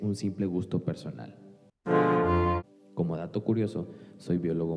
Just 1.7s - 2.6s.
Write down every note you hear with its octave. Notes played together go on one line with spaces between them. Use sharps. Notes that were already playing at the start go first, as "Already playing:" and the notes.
B2 D3 F3 G#3
F2 F4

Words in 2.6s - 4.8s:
Como dato curioso, soy biólogo